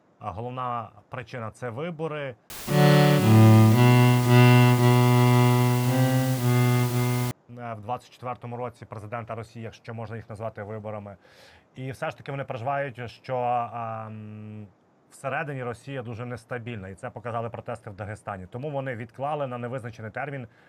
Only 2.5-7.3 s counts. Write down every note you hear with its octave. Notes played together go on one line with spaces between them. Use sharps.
D3 F#3
A2
B2
B2
B2
C3
B2
B2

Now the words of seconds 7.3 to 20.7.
в 24-му році президента Росії, якщо можна їх назвати виборами, і все ж таки вони переживають, що. А, всередині Росія дуже нестабільна, і це показали протести в Дагестані. Тому вони відклали на невизначений термін,